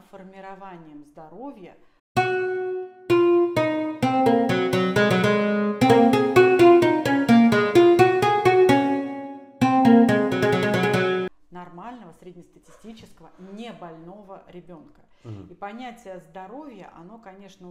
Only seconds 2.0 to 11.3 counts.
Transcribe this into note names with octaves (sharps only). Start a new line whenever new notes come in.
F#4
F4
D#4
C4
A#3
F#3
F#3
G#3
F#3
G#3
C4
A#3
G#4
F#4
F4
D#4
C#4
A#3
G#3
F4
F#4
G#4
F#4
C#4
C4
A#3
G#3
F#3
G#3
F#3
G#3
F#3
G#3
F#3